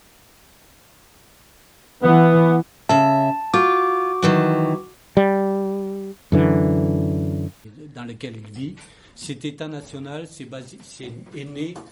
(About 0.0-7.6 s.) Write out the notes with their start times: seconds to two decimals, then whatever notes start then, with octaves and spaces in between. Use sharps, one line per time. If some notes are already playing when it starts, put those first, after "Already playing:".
2.02 E3 B3
2.89 C#3 E5 A5
3.54 F4 F#4 D6
4.22 D#3 E3 F#3
5.17 G3
6.32 F#2 D3 E3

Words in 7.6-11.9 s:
dans lequel il vit. Cet État national, c'est est né